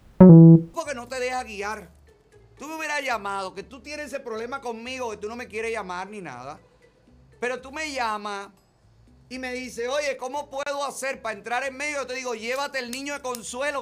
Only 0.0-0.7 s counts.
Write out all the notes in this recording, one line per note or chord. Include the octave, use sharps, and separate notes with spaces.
F#3
E3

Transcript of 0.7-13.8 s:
porque no te dejas guiar. Tú me hubieras llamado, que tú tienes ese problema conmigo, que tú no me quieres llamar ni nada. Pero tú me llamas y me dices, oye, ¿cómo puedo hacer para entrar en medio? Yo te digo, llévate el niño de consuelo